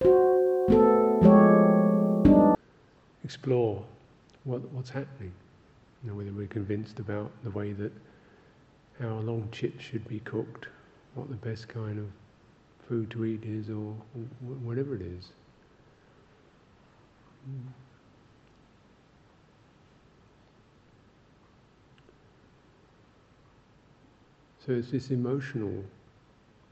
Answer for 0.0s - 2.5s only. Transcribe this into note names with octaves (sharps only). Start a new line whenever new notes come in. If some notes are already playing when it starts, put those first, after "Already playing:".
F#4 C5
A3 B3 A4
F3 G#3 G4 C#5
G3 B3 D4 D#4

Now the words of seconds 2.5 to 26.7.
explore what, what's happening. You know, whether we're convinced about the way that how long chips should be cooked, what the best kind of food to eat is, or whatever it is. So it's this emotional